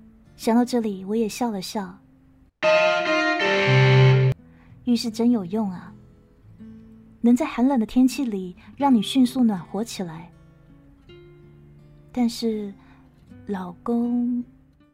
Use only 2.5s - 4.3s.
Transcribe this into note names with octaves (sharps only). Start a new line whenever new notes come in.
F4 D#5 A5
D#4 F4 A#6
G3 A4 C5
C3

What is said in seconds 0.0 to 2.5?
想到这里，我也笑了笑。